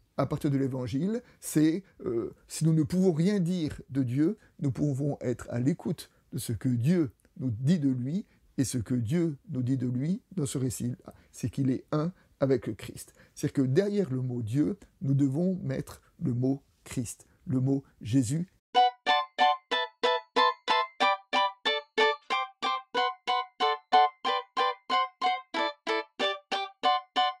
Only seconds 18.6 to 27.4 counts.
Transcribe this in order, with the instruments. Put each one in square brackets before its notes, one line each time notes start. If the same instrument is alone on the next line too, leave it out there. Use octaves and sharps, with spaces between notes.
[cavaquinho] B4 F#5 B5
D5 F#5 A5 C6
D5 F#5 A5 C6
B4 E5 A5
B4 E5 A5
B4 E5 A5 C6
B4 E5 A5 C6
D5 G5 B5 D6
D5 G5 B5 D6
A4 D5 A5 D6
A4 D5 A5 D6
C5 G5 D6
C5 G5 D6
B4 F#5 C6
B4 F#5 C6
A4 D5 F#5 C6
A4 D5 F#5 C6
B4 D5 G5 C6
B4 D5 G5 C6
C5 F#5 C6
C5 F#5 C6
E4 A4 D5
E4 A4 D5
G4 D5 G5 D6
G4 D5 G5 D6
D5 F#5 C6
D5 F#5 C6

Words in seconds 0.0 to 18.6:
à partir de l'Évangile, c'est, euh, si nous ne pouvons rien dire de Dieu, nous pouvons être à l'écoute de ce que Dieu nous dit de lui et ce que Dieu nous dit de lui dans ce récit, c'est qu'il est un avec le Christ. C'est que derrière le mot Dieu, nous devons mettre le mot Christ, le mot Jésus